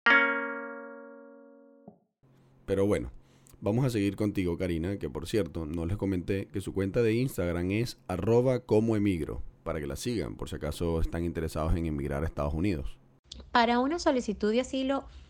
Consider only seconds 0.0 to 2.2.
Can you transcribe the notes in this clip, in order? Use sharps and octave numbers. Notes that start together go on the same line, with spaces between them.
A#3 C#4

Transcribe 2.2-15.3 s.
Pero bueno, vamos a seguir contigo Karina, que por cierto no les comenté que su cuenta de Instagram es arroba como emigro, para que la sigan por si acaso están interesados en emigrar a Estados Unidos. Para una solicitud de asilo